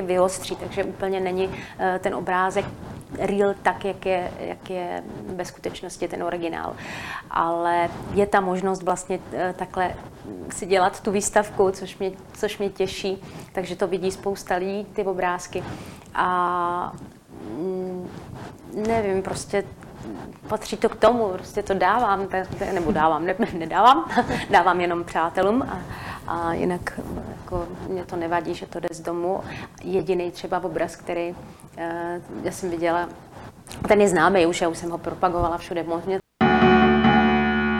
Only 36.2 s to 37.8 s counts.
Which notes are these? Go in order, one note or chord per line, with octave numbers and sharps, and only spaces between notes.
D2
D2
D2
D2